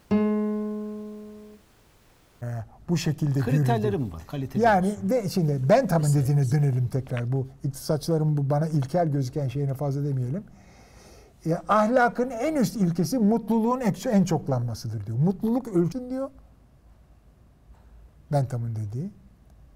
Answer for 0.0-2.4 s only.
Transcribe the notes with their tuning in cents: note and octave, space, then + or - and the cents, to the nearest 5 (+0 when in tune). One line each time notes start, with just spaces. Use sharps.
G#3 +30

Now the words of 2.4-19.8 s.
bu şekilde. Kriterlerim var. Kaliteli. Yani olsun. de şimdi Bentham'ın dediğine dönelim tekrar. Bu iktisatçıların bu bana ilkel gözüken şeyine fazla demeyelim. E, ahlakın en üst ilkesi mutluluğun en- çoklanmasıdır diyor. Mutluluk ölçün diyor. Bentham'ın dediği.